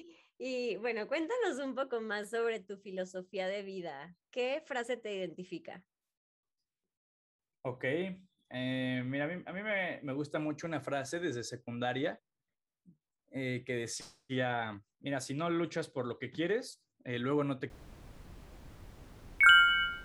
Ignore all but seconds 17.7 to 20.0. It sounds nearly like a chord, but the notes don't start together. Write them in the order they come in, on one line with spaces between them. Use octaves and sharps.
C#7 G6 F6 F#7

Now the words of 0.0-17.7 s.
Y bueno, cuéntanos un poco más sobre tu filosofía de vida. ¿Qué frase te identifica? Ok, eh, mira, a mí, me, gusta mucho una frase desde secundaria eh, que decía, mira, si no luchas por lo que quieres, eh, luego no te